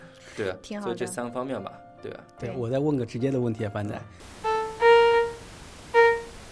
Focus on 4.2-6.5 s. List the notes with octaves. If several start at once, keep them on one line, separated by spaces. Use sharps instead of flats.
A4
A#4
A#4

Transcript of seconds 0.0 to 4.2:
对，挺好所以这三个方面吧，对吧？对，对我再问个直接的问题啊，范仔，